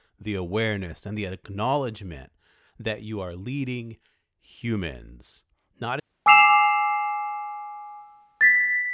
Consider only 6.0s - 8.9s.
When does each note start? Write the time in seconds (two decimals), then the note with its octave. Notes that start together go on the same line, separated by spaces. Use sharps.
6.26 G#5 D6 E6 C7 E7 F7
8.41 A6 B6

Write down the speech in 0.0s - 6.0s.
the awareness, and the acknowledgement that you are leading humans, not